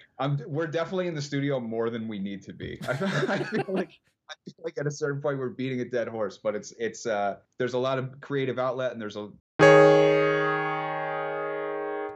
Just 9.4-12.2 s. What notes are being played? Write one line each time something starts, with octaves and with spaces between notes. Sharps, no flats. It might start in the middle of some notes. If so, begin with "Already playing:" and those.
D#3 G#4 C#5